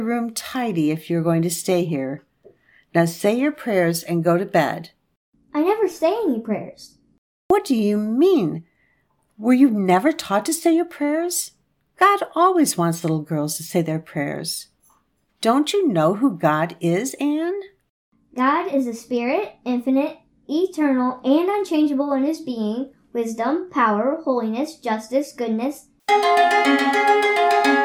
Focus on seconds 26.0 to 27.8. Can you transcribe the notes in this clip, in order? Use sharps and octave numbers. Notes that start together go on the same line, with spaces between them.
G#4
F4
F4
G#4
C#4
C#4
G#4
G#4
G#4
F4
G#4
C#4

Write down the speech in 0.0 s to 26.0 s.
room tidy if you're going to stay here. Now say your prayers and go to bed. I never say any prayers. What do you mean? Were you never taught to say your prayers? God always wants little girls to say their prayers. Don't you know who God is, Anne? God is a spirit, infinite, eternal, and unchangeable in his being, wisdom, power, holiness, justice, goodness,